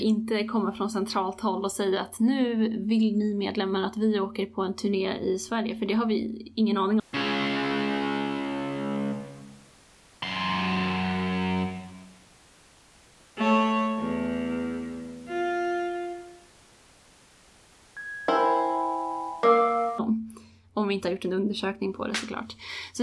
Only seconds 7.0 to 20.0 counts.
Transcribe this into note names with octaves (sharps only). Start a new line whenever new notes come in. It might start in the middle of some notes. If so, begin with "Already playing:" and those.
C#3 G#3
F#2 C6
A3 C#5
E2
F4
G#6
E4 A#4 C5 G5 G#5 B5
A#3 F5 D6 E6